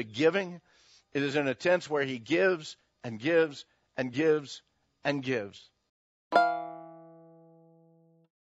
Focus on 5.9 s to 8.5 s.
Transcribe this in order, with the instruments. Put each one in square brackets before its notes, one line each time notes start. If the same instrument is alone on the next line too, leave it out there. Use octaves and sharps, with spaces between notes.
[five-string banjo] E3 F5